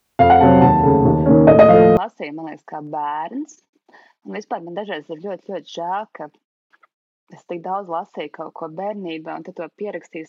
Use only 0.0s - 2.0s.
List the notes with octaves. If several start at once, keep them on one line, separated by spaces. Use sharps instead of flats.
F2 F5
F#5
C3 F#3 C4 A5
D#2 A5
C#3 A3
D#2
D#3 A#3 C#4
A2 D#5
D#5
F3 A3 F5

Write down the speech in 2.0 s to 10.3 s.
lasīju, man liekas, kā bērns. Un vispār man dažreiz ir ļoti, ļoti žēl, ka es tik daudz lasīju kaut ko bērnībā, un tad to pierakstīju